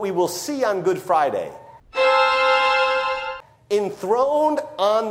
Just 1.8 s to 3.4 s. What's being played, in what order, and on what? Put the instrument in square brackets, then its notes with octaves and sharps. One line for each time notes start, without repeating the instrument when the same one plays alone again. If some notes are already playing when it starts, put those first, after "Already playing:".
[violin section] C5 G#5 A5 E6 F6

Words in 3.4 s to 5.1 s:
Enthroned on